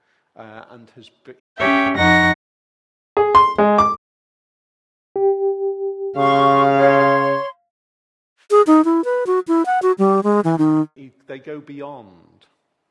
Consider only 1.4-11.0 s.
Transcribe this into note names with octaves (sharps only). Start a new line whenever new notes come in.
C#4 G4 C#5 E5 G5
F2 D#4 F#5 C#6 A#6
G#4
C6
G#3
D6
G4
C#3 F5 C6 C#6
C#5 C6
G#4
D#4
E4
B4
F#4
E4
F#5
F#4
G3
G#3
E3
D#3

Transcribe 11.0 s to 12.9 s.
they go beyond